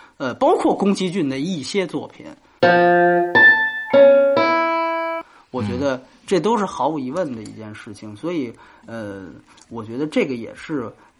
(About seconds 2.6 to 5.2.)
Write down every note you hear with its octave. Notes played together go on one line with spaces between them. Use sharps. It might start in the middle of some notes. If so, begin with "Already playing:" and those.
F3
A5
C#4
E4